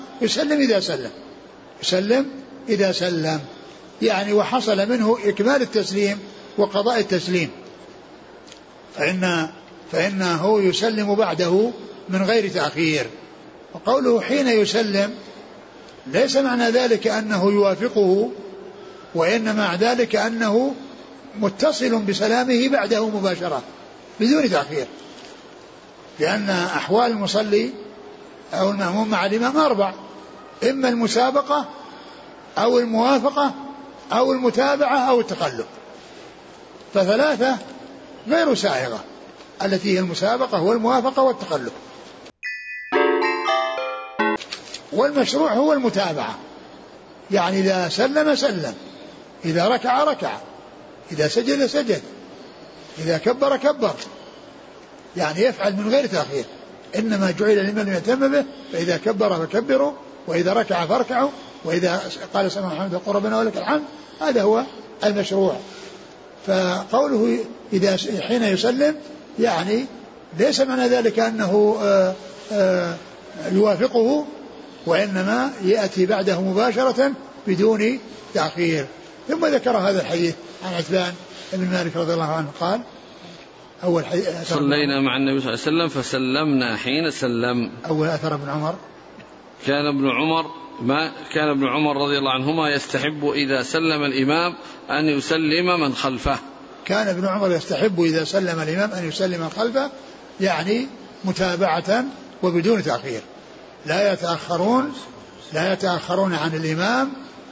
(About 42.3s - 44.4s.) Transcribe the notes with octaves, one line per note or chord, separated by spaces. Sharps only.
A6 B6 D#7
C#4 F4 F#4 G#4 A4 D5
A5 C6 A#6 C7 E7
E5 G5 D6 D#6
C5
A3 E4 G#4